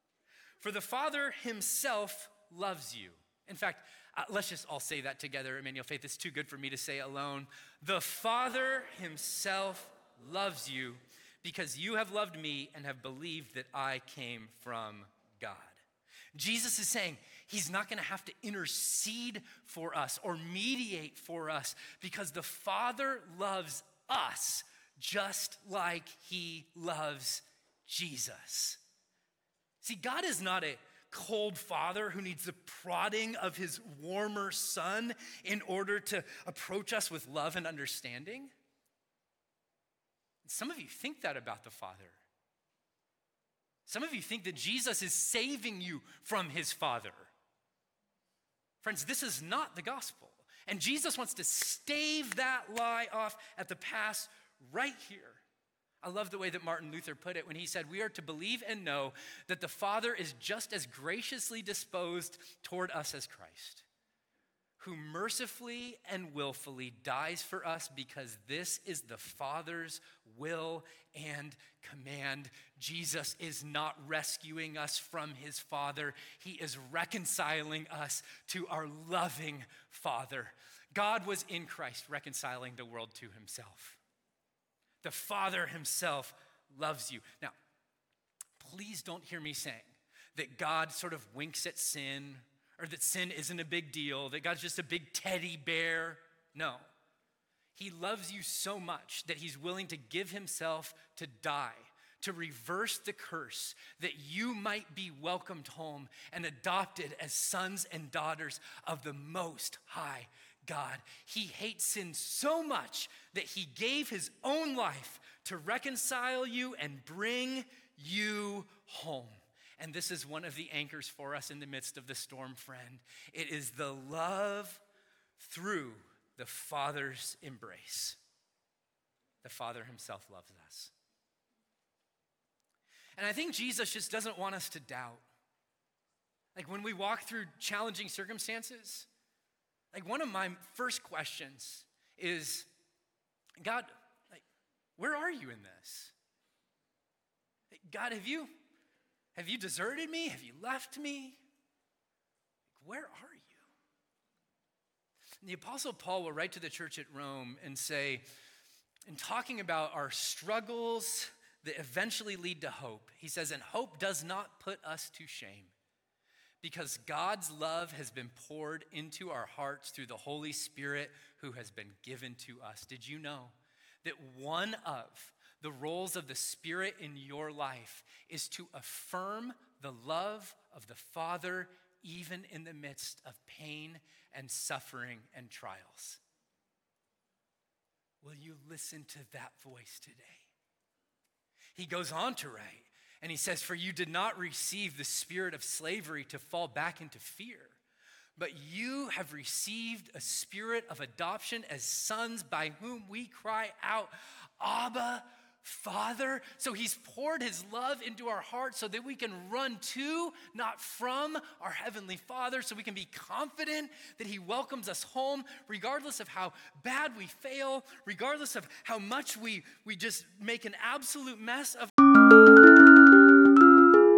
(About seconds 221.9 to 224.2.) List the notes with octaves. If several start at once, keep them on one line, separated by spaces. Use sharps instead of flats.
C#4 D6
A3 F6
A4 F6
C#4 F6
F#6
E4 F6
C#4 F#6
F6
C#4 F#6
F6
G4
C#4
C#4
E6
F4 F6
F4
G#4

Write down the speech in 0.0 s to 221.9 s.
For the Father himself loves you. In fact, uh, let's just all say that together, Emmanuel Faith. It's too good for me to say alone. The Father Himself loves you because you have loved me and have believed that I came from God. Jesus is saying he's not going to have to intercede for us or mediate for us because the Father loves us just like he loves Jesus. See, God is not a cold father who needs the prodding of his warmer son in order to approach us with love and understanding? Some of you think that about the Father. Some of you think that Jesus is saving you from his Father. Friends, this is not the gospel. And Jesus wants to stave that lie off at the pass right here. I love the way that Martin Luther put it when he said, We are to believe and know that the Father is just as graciously disposed toward us as Christ, who mercifully and willfully dies for us because this is the Father's will and command. Jesus is not rescuing us from his Father, he is reconciling us to our loving Father. God was in Christ reconciling the world to himself. The Father himself loves you. Now, please don't hear me saying that God sort of winks at sin or that sin isn't a big deal, that God's just a big teddy bear. No. He loves you so much that he's willing to give himself to die, to reverse the curse, that you might be welcomed home and adopted as sons and daughters of the Most High God. He hates sin so much that he gave his own life to reconcile you and bring you home. And this is one of the anchors for us in the midst of the storm, friend. It is the love through the Father's embrace. The Father himself loves us. And I think Jesus just doesn't want us to doubt. Like when we walk through challenging circumstances, like one of my first questions is God, like, where are you in this? God, have you have you deserted me? Have you left me? Like, where are you? And the Apostle Paul will write to the church at Rome and say, in talking about our struggles that eventually lead to hope, he says, and hope does not put us to shame because God's love has been poured into our hearts through the Holy Spirit who has been given to us. Did you know that one of the roles of the Spirit in your life is to affirm the love of the Father even in the midst of pain and suffering and trials? Will you listen to that voice today? He goes on to write, and he says, For you did not receive the spirit of slavery to fall back into fear, but you have received a spirit of adoption as sons by whom we cry out, Abba, Father. So he's poured his love into our hearts so that we can run to, not from, our Heavenly Father, so we can be confident that he welcomes us home, regardless of how bad we fail, regardless of how much we, we just make an absolute mess of